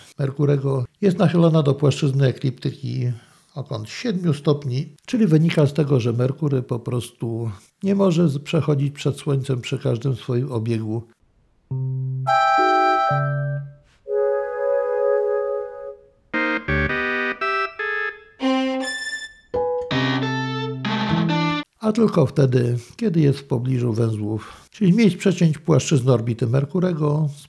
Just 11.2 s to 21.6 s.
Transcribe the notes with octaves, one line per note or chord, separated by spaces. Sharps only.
C3
E5 G5 G#5
D#4 F#4 G#4
C#3 D5 G6
G#4 B4 C#5
A#3 D#4 C5
D2 G4 C#5
B3 G4 D#5
G4 E5 E6
G#4 A4
C4
A6
B4 G#5
C3 C#4 D#5
A4
G#3 A3
E3
D4